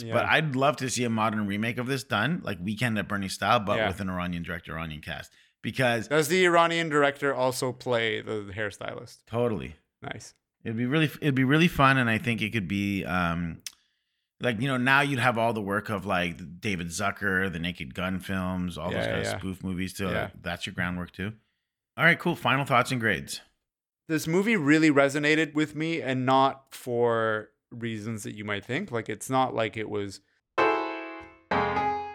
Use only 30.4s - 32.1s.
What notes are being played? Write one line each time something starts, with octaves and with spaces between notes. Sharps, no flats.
E4 F#4 G#4 A4 C5
F2 C3 G#3 C4
G#4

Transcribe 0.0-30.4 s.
Yeah. But I'd love to see a modern remake of this done, like Weekend at Bernie style, but Yeah. with an Iranian director, Iranian cast. Because Does the Iranian director also play the hairstylist? totally. Nice. It'd be really it'd be really fun, and I think it could be um like you know now you'd have all the work of like David Zucker, the Naked Gun films, all those Yeah, kind of spoof movies too. Yeah. That's your groundwork too. All right, cool. Final thoughts and grades. This movie really resonated with me and not for reasons that you might think. Like it's not like it was